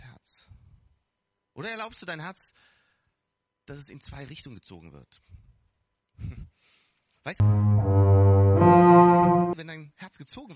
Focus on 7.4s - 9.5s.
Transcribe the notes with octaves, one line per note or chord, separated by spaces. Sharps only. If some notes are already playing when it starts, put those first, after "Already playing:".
Already playing: G#2
G2
F3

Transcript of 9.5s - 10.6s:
du, wenn dein Herz gezogen